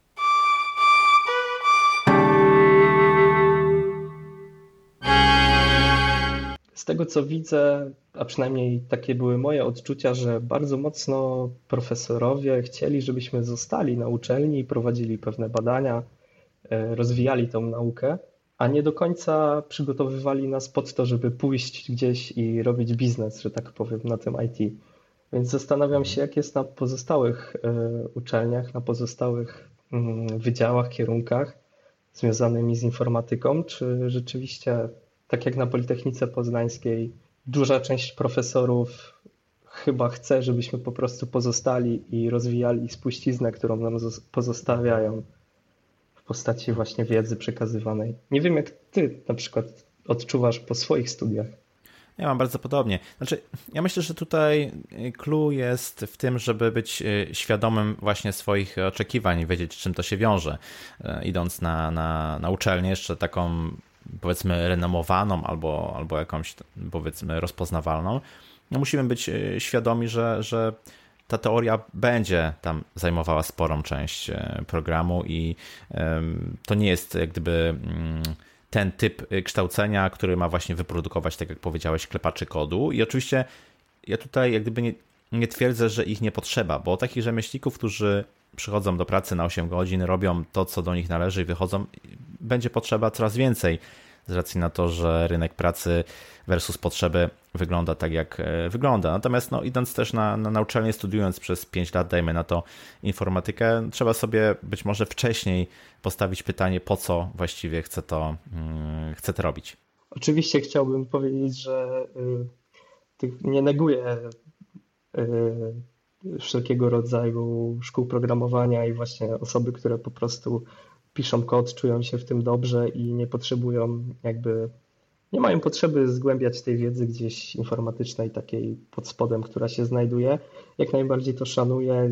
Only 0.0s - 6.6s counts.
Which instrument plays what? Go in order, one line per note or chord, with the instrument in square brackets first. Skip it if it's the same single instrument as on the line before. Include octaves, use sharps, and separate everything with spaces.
[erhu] D6
D6
B4
D6
[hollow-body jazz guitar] D#2 C#3 G3 [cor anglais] A3 [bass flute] G4
[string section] C2 C#4 G#4 C#6 G6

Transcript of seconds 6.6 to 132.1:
z tego co widzę, a przynajmniej takie były moje odczucia, że bardzo mocno profesorowie chcieli, żebyśmy zostali na uczelni i prowadzili pewne badania, y, rozwijali tą naukę a nie do końca przygotowywali nas pod to, żeby pójść gdzieś i robić biznes, że tak powiem, na tym IT. Więc zastanawiam się, jak jest na pozostałych e, uczelniach, na pozostałych mm, wydziałach, kierunkach związanymi z informatyką, czy rzeczywiście, tak jak na Politechnice Poznańskiej, duża część profesorów chyba chce, żebyśmy po prostu pozostali i rozwijali spuściznę, którą nam pozostawiają postaci właśnie wiedzy przekazywanej. Nie wiem, jak ty na przykład odczuwasz po swoich studiach. Ja mam bardzo podobnie. Znaczy, ja myślę, że tutaj clue jest w tym, żeby być e, świadomym właśnie swoich oczekiwań i wiedzieć, czym to się wiąże. E, idąc na, na, na uczelnię, jeszcze taką powiedzmy renomowaną albo, albo jakąś powiedzmy rozpoznawalną, no musimy być e, świadomi, że, że ta teoria będzie tam zajmowała sporą część programu i to nie jest jak gdyby mm, ten typ kształcenia, który ma właśnie wyprodukować, tak jak powiedziałeś, klepaczy kodu. I oczywiście ja tutaj jak gdyby nie, nie twierdzę, że ich nie potrzeba, bo takich rzemieślników, którzy przychodzą do pracy na 8 godzin, robią to, co do nich należy i wychodzą, będzie potrzeba coraz więcej z racji na to, że rynek pracy versus potrzeby wygląda tak, jak e, wygląda. Natomiast no, idąc też na, na, uczelnię, studiując przez 5 lat, dajmy na to informatykę, trzeba sobie być może wcześniej postawić pytanie, po co właściwie chcę to, hmm, chcę to robić. Oczywiście chciałbym powiedzieć, że y, nie neguję y, wszelkiego rodzaju szkół programowania i właśnie osoby, które po prostu piszą kod, czują się w tym dobrze i nie potrzebują jakby, nie mają potrzeby zgłębiać tej wiedzy gdzieś informatycznej, takiej pod spodem, która się znajduje. Jak najbardziej to szanuję.